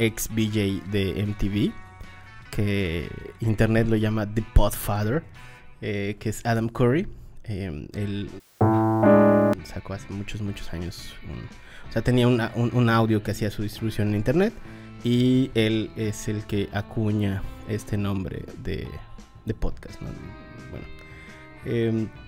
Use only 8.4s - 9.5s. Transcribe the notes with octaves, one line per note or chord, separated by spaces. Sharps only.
A2
G#3 D4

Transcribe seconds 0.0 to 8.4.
ex BJ de MTV, que internet lo llama The Podfather, eh, que es Adam Curry. Eh, él